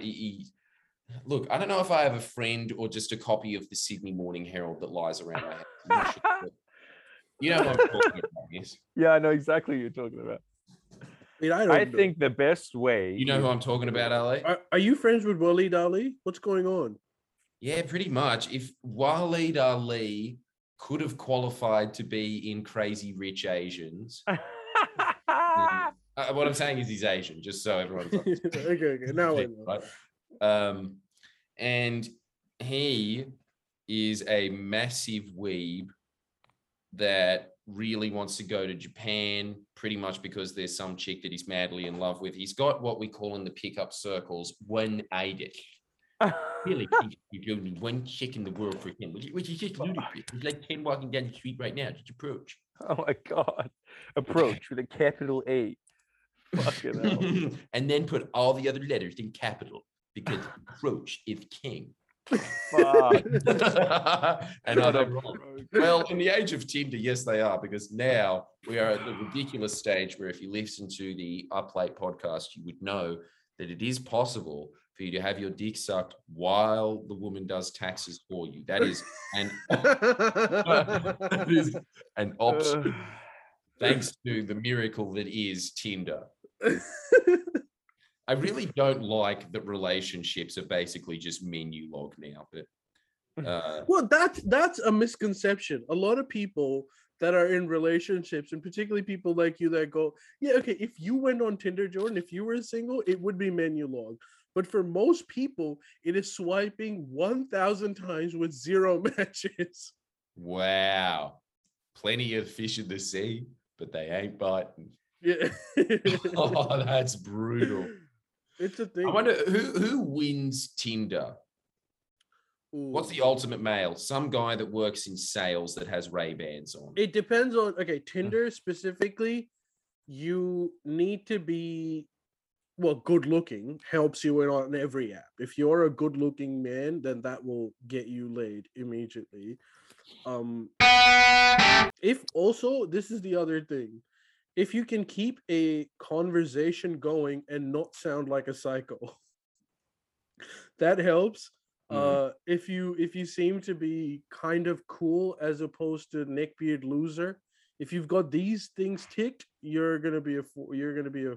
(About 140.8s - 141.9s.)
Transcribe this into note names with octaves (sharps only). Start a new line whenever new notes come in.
B3
A3 G4